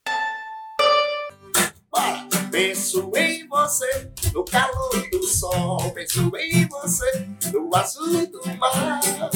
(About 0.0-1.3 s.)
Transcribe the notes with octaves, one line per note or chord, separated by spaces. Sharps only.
A5
D5